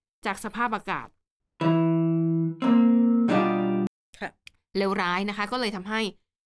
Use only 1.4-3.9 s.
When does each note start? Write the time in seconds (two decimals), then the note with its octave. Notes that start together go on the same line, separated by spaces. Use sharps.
1.61 E3
2.62 A#3 C4
3.28 B2 G3 D4 D#4 F4 G4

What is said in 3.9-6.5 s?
ค่ะเลวร้ายนะคะ ก็เลยทำให้